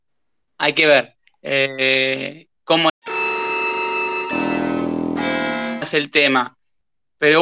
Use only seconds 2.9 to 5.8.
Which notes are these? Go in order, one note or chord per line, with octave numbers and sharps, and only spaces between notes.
F#4 A4 A#4 A#5 E6
E1 F4 D5
A#3 E4 C5 G#5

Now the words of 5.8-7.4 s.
es el tema. Pero